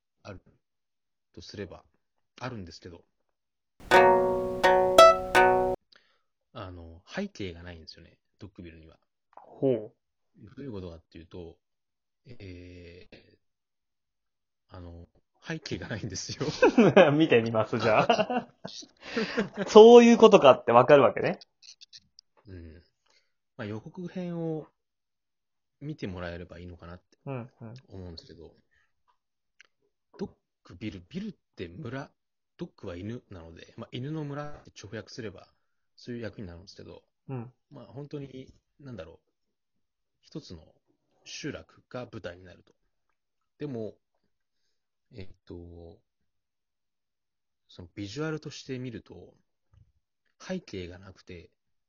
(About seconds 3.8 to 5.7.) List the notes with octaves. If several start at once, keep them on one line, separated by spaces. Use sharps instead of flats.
B2 F#3 A#3
B2 F#3
E5
B2 F#3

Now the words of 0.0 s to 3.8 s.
あるとすれば、あるんですけど、